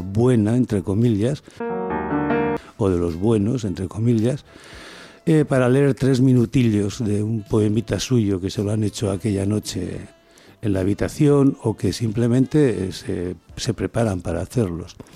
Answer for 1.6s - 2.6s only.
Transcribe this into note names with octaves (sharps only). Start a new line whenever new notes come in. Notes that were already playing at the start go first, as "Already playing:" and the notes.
Already playing: A#3
F#3
D#2
D3
A#3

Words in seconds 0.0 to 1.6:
buena, entre comillas,